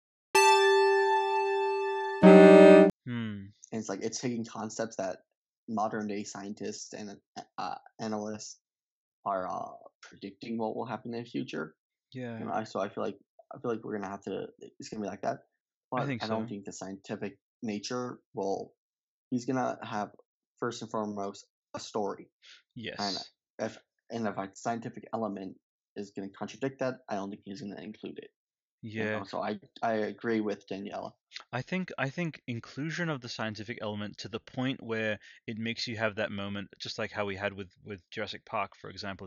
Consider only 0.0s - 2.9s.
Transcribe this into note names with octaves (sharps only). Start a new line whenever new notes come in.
G4 A5
F#3 G3 D4 D#4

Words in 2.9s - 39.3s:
Hmm. and it's like it's taking concepts that modern day scientists and uh, analysts are uh, predicting what will happen in the future. Yeah. You know, so I feel like I feel like we're gonna have to. It's gonna be like that. But I think I don't so. think the scientific nature will. He's gonna have first and foremost a story, Yes. and if and if a scientific element is gonna contradict that, I don't think he's gonna include it. you Yeah. know? So I I agree with Daniela. I think I think inclusion of the scientific element to the point where it makes you have that moment, just like how we had with with Jurassic Park, for example,